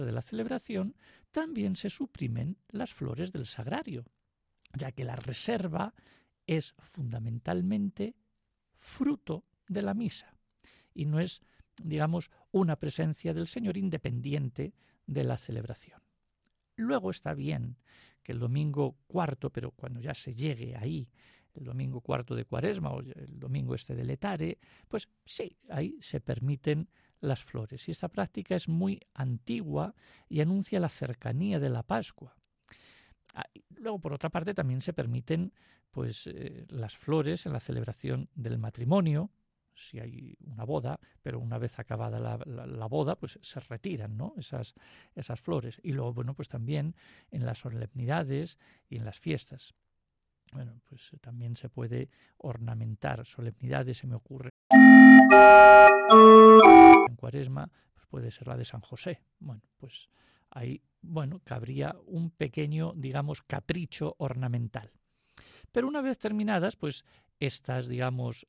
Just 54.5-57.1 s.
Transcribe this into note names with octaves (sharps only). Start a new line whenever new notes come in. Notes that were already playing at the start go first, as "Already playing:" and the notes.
A3 C4 A#6
G4 D#5 G#5 F6
A3 A4 C#6
E4 G4 F#5 G5